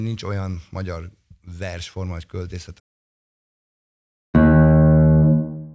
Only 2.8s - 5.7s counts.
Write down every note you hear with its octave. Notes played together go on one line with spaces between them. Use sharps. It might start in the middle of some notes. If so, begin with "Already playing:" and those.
D#2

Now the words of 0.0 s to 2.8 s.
nincs olyan magyar versforma vagy költészet,